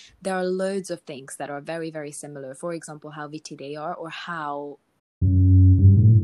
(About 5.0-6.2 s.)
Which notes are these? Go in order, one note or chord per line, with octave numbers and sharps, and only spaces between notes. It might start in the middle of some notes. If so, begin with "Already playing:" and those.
F#2
G2
A2